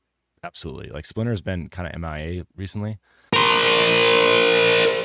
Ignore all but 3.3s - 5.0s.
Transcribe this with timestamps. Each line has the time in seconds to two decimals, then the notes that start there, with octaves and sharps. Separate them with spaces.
3.33 A#4 C5